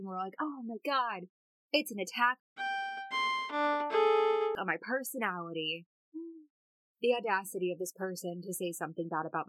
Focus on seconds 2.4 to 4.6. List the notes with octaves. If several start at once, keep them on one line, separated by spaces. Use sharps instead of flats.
G5
C6
D4
G#4 A4